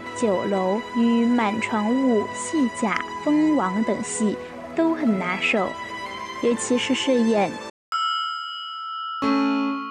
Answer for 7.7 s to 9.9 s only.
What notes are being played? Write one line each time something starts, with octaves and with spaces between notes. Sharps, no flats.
E6 F6
A3 C#4 C#6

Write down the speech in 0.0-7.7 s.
酒楼与满床雾、戏甲、蜂王等戏都很拿手，尤其是饰演